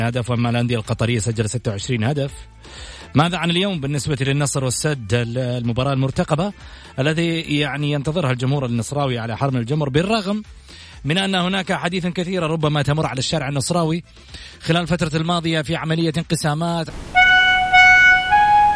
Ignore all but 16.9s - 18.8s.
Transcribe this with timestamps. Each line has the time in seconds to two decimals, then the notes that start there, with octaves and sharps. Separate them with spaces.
17.16 F#5
17.73 F#5
18.32 G#5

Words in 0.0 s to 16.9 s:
هدف وأما الأندية القطرية سجل 26 هدف. ماذا عن اليوم بالنسبة للنصر والسد؟ المباراة المرتقبة الذي يعني ينتظرها الجمهور النصراوي على حرم الجمر بالرغم من أن هناك حديث كثيرة ربما تمر على الشارع النصراوي خلال الفترة الماضية في عملية انقسامات